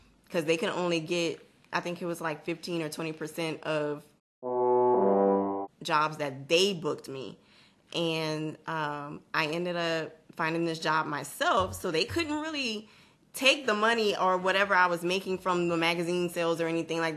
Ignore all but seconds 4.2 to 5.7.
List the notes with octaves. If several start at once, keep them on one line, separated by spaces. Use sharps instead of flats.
B2
G2